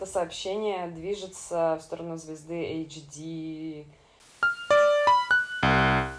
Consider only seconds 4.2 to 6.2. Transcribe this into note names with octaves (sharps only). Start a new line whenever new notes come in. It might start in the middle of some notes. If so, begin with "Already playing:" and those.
F6
D5
B5
F#6
C2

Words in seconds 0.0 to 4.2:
сообщение движется в сторону звезды HD